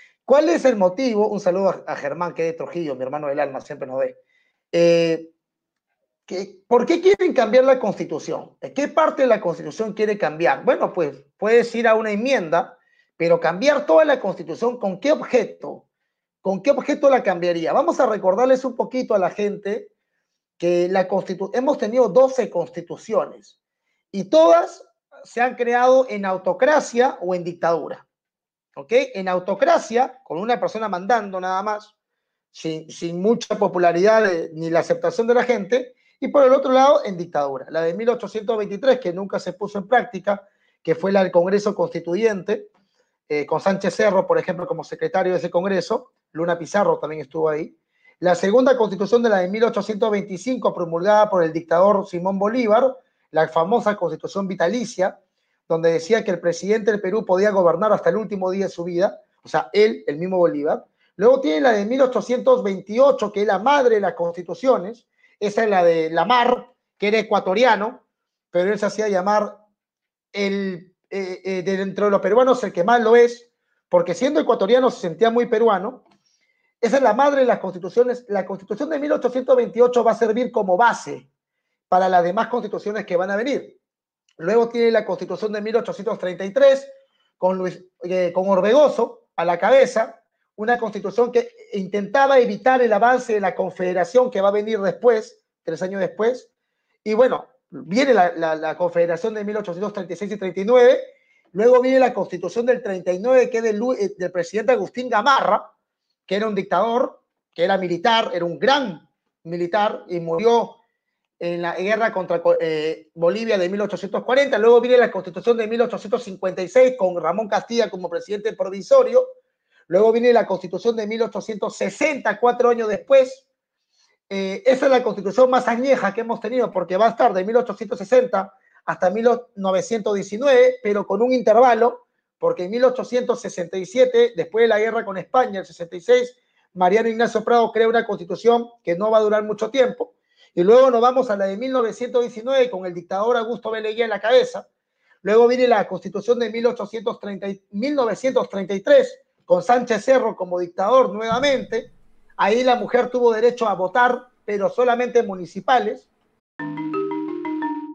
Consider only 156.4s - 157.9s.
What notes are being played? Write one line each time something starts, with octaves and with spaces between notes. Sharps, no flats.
D#3 G#3 C4 D4
D#4
G4
D#4
F4
D#4
D4